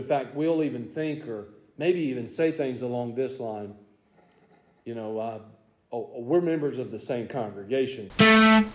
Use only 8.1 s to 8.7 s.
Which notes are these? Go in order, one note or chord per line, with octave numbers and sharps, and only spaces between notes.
A3